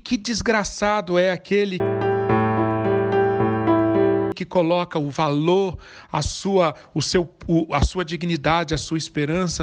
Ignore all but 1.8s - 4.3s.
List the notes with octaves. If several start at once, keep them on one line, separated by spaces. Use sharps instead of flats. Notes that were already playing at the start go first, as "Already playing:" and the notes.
Already playing: A2 G3 E4
G4
A2
E4
G3
G4
A2
E4
G3